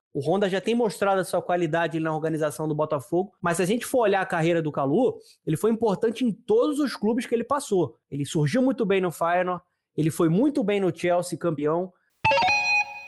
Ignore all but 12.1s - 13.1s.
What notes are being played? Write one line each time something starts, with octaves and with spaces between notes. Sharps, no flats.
A5
C#5
A#5
F#5
G#5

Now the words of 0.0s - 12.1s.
O Honda já tem mostrado a sua qualidade na organização do Botafogo, mas se a gente for olhar a carreira do Calu, ele foi importante em todos os clubes que ele passou. Ele surgiu muito bem no Feyenoord, ele foi muito bem no Chelsea, campeão,